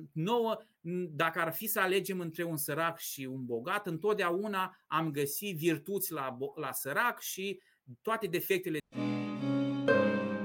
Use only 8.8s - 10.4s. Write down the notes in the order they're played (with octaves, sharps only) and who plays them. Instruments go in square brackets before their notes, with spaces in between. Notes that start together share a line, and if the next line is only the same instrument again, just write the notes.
[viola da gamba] B2 G#3 D4
C3 C#4
[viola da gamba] G#2 G3 G#3 [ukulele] C5